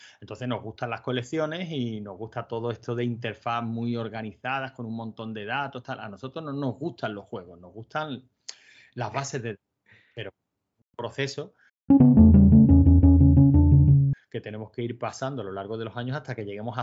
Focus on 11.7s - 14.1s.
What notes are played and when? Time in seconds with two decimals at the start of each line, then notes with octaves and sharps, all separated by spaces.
11.90 C#4
12.00 C#3 B3
12.17 E2 A3
12.34 C#3 G3
12.52 C#3 A3
12.69 E2 C#4
12.85 E2 C#4
13.02 E2 C#4
13.20 C#3 C#4
13.37 C#3 C#4
13.54 E2 D4
13.71 C#3
13.88 C#3